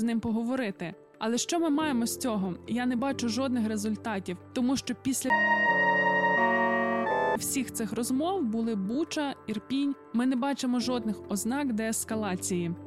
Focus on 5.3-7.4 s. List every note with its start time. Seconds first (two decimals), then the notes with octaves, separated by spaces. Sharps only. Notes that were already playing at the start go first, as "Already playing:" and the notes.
Already playing: G2 E3 G#3 A#5
5.66 F2 D3 F#3
6.36 A2 F#3 A#3
7.06 E2 C3 E3 G#3 A5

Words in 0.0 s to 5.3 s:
ним поговорити. Але що ми маємо з цього? Я не бачу жодних результатів, тому що після